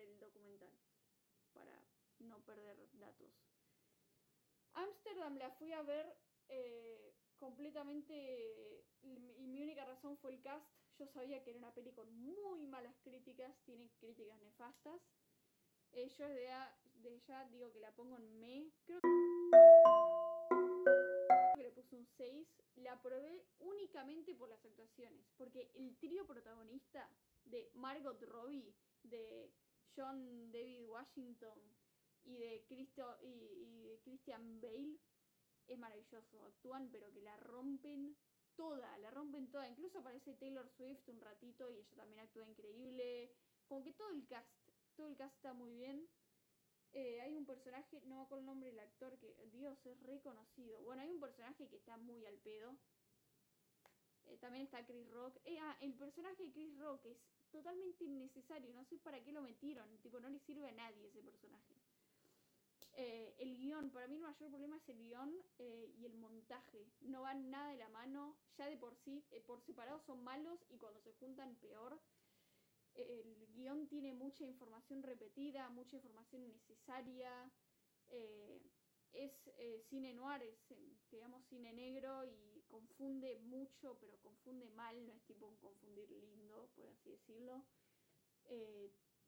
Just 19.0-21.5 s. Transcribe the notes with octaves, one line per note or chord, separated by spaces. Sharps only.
F4
E5
C6
F#4
C#5
F#5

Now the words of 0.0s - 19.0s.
el documental para no perder datos. Amsterdam la fui a ver eh, completamente y mi única razón fue el cast. Yo sabía que era una peli con muy malas críticas, tiene críticas nefastas. Eh, yo desde desde ya digo que la pongo en me, creo